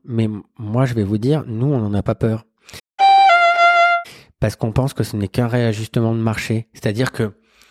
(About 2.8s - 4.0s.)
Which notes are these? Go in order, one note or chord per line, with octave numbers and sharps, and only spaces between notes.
G5
F5
F5